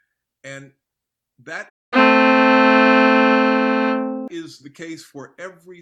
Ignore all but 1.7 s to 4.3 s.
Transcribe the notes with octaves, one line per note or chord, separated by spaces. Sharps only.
A3 C4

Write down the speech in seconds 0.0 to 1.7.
And that